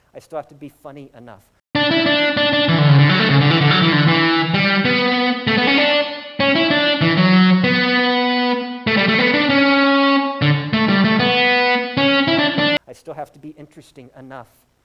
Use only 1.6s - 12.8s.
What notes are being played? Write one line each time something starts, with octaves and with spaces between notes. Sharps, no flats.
D4
E4
D4
D4
D4
E3
D3
C#3
D3
F#3
A3
C#3
D3
E3
D3
F#3
E3
D3
E3
G3
B3
A3
B3
C#4
D4
C#4
E4
D4
E3
F#3
B3
A3
G3
A3
B3
D4
C#4
D3
A3
G3
A3
B3
C#4
E4
D4
D4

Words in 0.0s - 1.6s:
I still have to be funny enough.